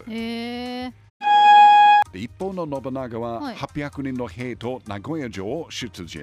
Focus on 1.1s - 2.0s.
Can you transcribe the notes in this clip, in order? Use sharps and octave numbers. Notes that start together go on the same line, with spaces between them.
G#5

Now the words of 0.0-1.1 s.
へえ。で